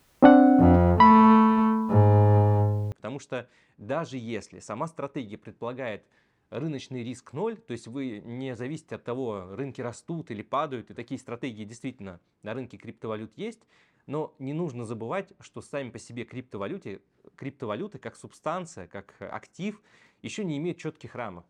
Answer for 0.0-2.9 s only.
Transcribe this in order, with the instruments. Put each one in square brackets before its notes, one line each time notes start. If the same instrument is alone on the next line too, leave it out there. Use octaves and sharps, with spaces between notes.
[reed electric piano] C4 D4 F#5
[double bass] F2
[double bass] A3 [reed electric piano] B5
[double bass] G#2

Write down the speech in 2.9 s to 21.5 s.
Потому что даже если сама стратегия предполагает рыночный риск ноль, то есть вы не зависите от того, рынки растут или падают, и такие стратегии действительно на рынке криптовалют есть, но не нужно забывать, что сами по себе криптовалюты, криптовалюты как субстанция, как актив, еще не имеют четких рамок.